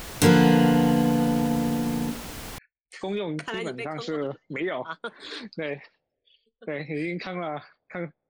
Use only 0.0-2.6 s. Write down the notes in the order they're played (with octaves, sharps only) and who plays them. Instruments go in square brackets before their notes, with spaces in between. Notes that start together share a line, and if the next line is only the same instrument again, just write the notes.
[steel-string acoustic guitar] D3 F3 A#3 B3 B4